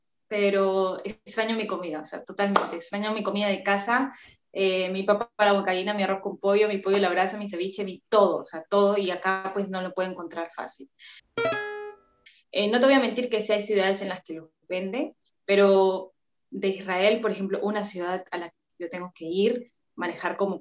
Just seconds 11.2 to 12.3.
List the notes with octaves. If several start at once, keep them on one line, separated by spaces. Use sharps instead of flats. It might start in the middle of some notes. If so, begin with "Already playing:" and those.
A#4
E5
G#4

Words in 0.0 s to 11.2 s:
pero extraño mi comida, o sea, totalmente. Extraño mi comida de casa. Eh, mi papá para bocadina, mi arroz con pollo, mi pollo a la brasa, mi ceviche, mi todo, o sea, todo, y acá pues no lo puedo encontrar fácil.